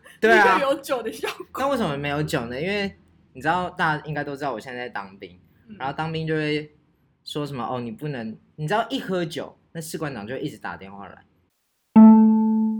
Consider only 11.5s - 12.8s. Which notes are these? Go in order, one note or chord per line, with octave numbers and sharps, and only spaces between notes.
A3